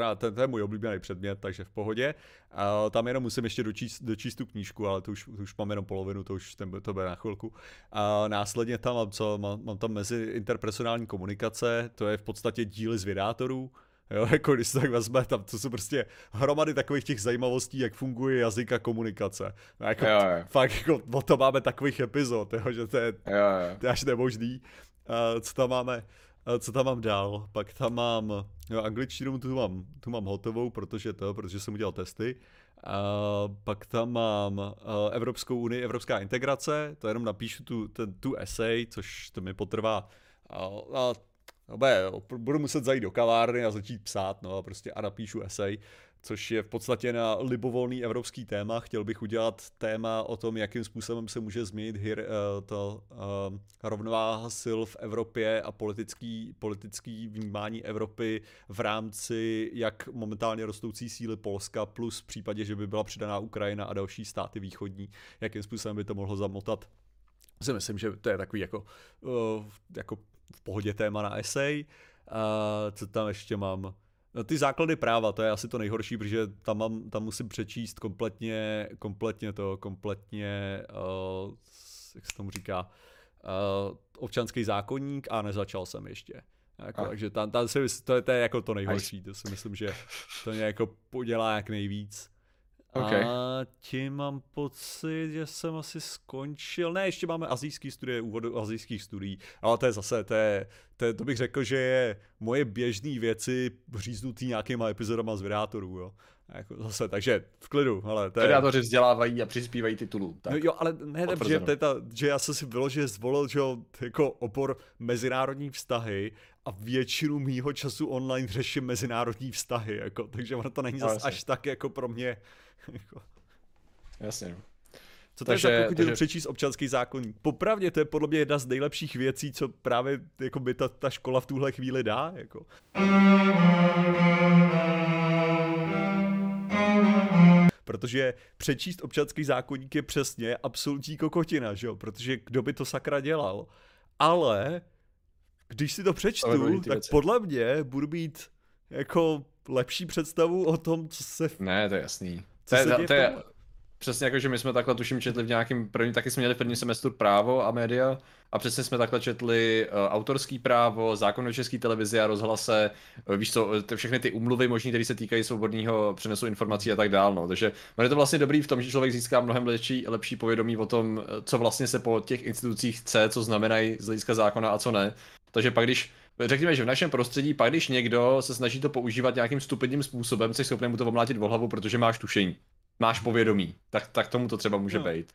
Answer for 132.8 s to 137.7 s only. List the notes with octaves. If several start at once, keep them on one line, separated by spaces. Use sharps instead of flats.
G3
F3
F3
E3
G3
G#3
G3
F3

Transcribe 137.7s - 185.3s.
protože přečíst občanský zákonník je přesně absolutní kokotina, že jo? protože kdo by to sakra dělal. Ale když si to přečtu, tak věci. podle mě budu mít jako lepší představu o tom, co se... Ne, to je jasný. Co to, je, to je, Přesně jako, že my jsme takhle tuším četli v nějakém první, taky jsme měli v první semestru právo a média a přesně jsme takhle četli uh, autorský právo, zákon o české televizi a rozhlase, uh, víš co, ty, všechny ty umluvy možný, které se týkají svobodného přenosu informací a tak dál, no. Takže je to vlastně dobrý v tom, že člověk získá mnohem lepší, lepší povědomí o tom, co vlastně se po těch institucích chce, co znamenají z hlediska zákona a co ne. Takže pak když řekněme, že v našem prostředí, pak když někdo se snaží to používat nějakým stupidním způsobem, jsi schopný mu to omlátit v hlavu, protože máš tušení máš povědomí, tak, tak tomu to třeba může no, být.